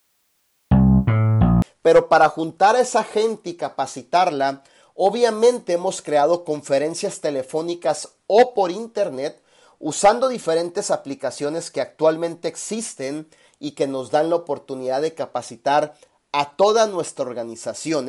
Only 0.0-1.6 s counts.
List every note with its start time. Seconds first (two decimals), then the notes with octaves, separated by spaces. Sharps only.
0.71 C2
1.07 A2
1.41 A#1